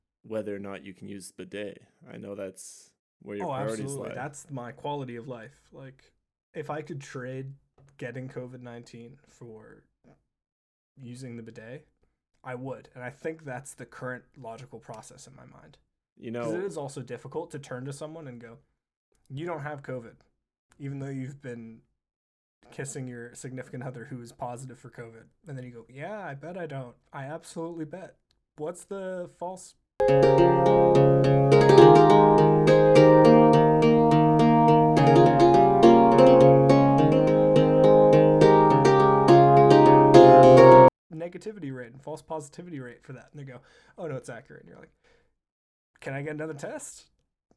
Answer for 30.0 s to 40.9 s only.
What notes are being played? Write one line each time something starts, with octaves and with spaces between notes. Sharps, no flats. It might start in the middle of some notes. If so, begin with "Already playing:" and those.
Already playing: G#4 C5
C#3
G4 A#4
F3
G#3
C#3
C#3
G#3 A#4
G#4
G4
D#3 F4 G#4
G4 A#4
G#3
D#3
G#3 G#4 C5
D#3 G4 A#4
A#3
D#3
A#3
D#3
A#3
D#3
C#3 G#4
A#4
F4 G#4
C#3
F4 G#4
G3
A#3 C#4 F4
C#3
C4
C#4
C#3
G#3 C#4
D#3
C4
G#3
D#3 C4
G#3
D#3
G#3 G4 A#4
C#3
G4 A#4
G#3
C#3 F4 G#4
G#3
D#4 G4
C#3
C3 F4 G#4
C3
A#4 C#5
G3